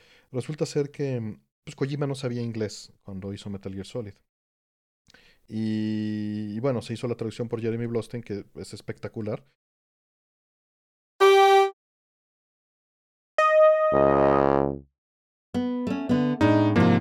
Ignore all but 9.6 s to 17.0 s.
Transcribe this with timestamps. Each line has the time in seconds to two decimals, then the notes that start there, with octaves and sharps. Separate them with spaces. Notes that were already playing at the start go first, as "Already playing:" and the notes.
11.21 G4
13.38 D#5
13.93 C#2
15.54 B3
15.87 A3 C#4
16.09 D3 B3
16.41 A2 G#3 D4 D#4
16.76 G#2 C3 F3 A#3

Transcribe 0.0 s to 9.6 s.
Resulta ser que pues, Kojima no sabía inglés cuando hizo Metal Gear Solid. Y, bueno, se hizo la traducción por Jeremy Blostein, que es espectacular.